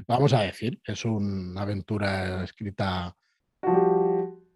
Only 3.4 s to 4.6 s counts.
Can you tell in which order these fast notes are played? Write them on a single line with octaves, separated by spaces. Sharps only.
F#4 F3 G3 G4